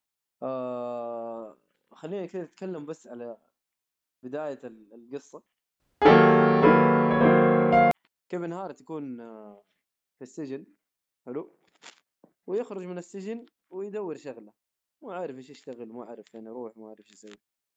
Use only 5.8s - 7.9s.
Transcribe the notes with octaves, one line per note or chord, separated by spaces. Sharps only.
G#4
D#3 F#3 A#3 G4 A4
D#3 F#3 A#3 A4 B4
C#5
D#3 F#3 A#3 A#4 C5
F5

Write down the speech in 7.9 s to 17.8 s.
كيفن هارت يكون آه، في السجن. حلو. ويخرج من السجن ويدور شغلة. مو عارف إيش يشتغل مو عارف فين يروح مو عارف إيش يسوي.